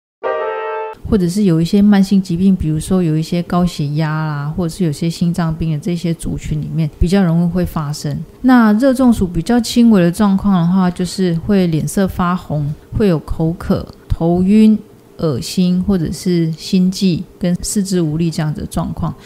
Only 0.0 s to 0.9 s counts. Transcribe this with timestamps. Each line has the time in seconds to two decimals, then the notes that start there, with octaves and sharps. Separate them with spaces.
0.24 G4 A#4 C5 D#5
0.40 A4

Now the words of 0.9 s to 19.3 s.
或者是有一些慢性疾病，比如说有一些高血压啦，或者是有些心脏病的这些族群里面比较容易会发生。那热中暑比较轻微的状况的话，就是会脸色发红，会有口渴、头晕、恶心，或者是心悸跟四肢无力这样子的状况。